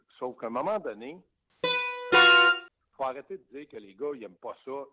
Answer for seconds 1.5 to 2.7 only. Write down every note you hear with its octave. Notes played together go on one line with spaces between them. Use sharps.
B4
F4 F#4 B4 F6